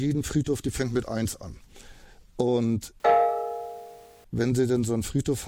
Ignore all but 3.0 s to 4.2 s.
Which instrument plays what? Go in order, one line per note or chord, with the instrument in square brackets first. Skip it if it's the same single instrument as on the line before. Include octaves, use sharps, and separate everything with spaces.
[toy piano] G#4 A#4 D#5 F5 G#5 E6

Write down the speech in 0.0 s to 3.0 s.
jeden Friedhof, die fängt mit eins an. Und